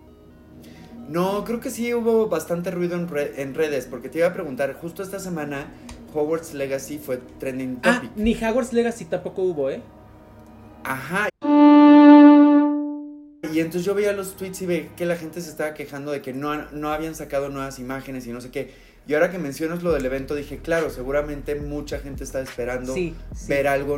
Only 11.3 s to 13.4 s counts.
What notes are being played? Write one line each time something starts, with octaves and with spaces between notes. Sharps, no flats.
D4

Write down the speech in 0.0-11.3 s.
no, creo que sí hubo bastante ruido en, en, redes, porque te iba a preguntar, justo esta semana Hogwarts Legacy fue trending ah, topic. Ah, ni Hogwarts Legacy tampoco hubo, ¿eh? Ajá,